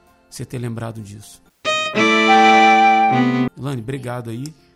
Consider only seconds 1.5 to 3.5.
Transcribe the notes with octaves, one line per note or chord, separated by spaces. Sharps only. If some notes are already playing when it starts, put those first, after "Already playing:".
D#5
A3 E4 D5
G5
C3 B3